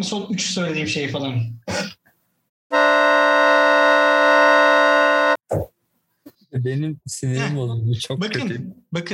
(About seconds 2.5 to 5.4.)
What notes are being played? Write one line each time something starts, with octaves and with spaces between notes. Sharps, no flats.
D4 C5 E5 A#5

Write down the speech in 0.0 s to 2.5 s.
Son üç söylediğim şeyi falan.